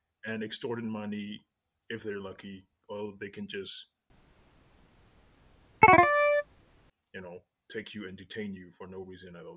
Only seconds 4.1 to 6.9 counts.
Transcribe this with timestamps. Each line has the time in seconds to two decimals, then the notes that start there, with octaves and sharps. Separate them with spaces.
5.83 A4
5.88 F#4
5.93 E4
5.98 F4
6.03 D5